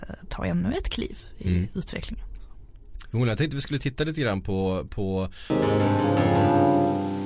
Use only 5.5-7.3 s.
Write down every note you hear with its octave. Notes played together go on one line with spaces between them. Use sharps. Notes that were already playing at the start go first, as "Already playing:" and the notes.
Already playing: D#2 C3 D#3 G#3 D#4
G#2
G2
C#2 G#2 C#3 F3
F2
G2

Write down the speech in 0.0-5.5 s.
ta ännu ett kliv i Mm. utvecklingen. Jag tänkte vi skulle titta lite grann på, på